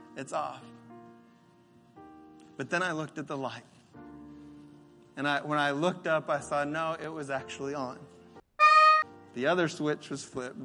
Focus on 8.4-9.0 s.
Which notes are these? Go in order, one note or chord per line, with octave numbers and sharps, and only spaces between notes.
D#5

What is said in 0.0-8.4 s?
It's off. But then I looked at the light. And I, when I looked up, I saw, no, it was actually on.